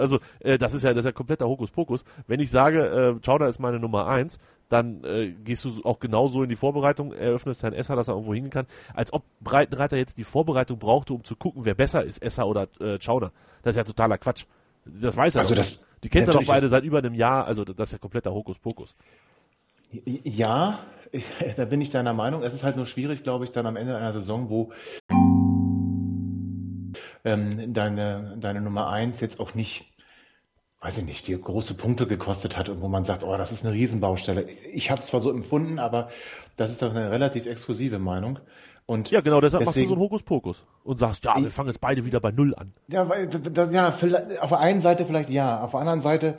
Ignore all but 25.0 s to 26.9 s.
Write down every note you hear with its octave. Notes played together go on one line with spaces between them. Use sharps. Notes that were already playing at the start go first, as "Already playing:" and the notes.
G2 F#3 A#3 C4 G5